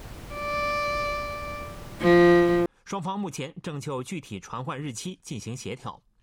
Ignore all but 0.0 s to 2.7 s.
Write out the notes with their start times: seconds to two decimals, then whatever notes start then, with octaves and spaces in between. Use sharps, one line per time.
0.35 D5
2.01 F3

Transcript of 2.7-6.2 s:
双方目前正就具体传唤日期进行协调。